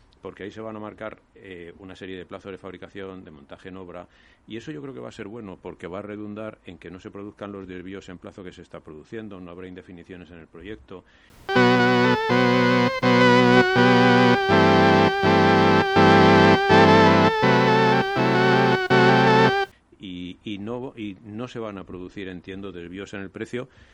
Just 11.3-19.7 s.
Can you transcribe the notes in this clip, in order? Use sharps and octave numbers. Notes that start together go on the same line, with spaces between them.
G4
B2 F#3 B3 F#4
F#4
A4
B2 F#3 B3 C5
B2 F#3 B3 C5
B4
F#4
B2 F#3 B3 G4
G2 E3 A3 C4
G2 E3 A3 C4
G2 E3 A3 C4
G2 E3 A3 C4 A4
A4
B4
A4
C3 F#3 A3 B4
A4
G4
C3 F#3 A3 E4
F#4
G4
F#4
C3 F#3 A3 F#4
G4
A4
G4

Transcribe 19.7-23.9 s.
y, y, no, y no se van a producir, entiendo, desvíos en el precio